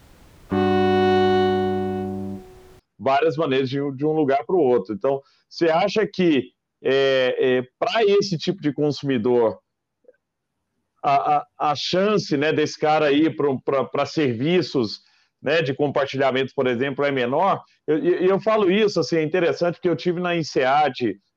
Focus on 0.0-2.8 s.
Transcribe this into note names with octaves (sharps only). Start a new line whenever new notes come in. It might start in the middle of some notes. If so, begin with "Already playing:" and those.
G2 F#4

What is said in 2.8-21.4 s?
várias maneiras de, de um lugar para o outro. Então, você acha que é, é, para esse tipo de consumidor, a, a, a chance né, desse cara ir para serviços né, de compartilhamento, por exemplo, é menor? E eu, eu, falo isso, assim, é interessante, porque eu tive na INSEAD,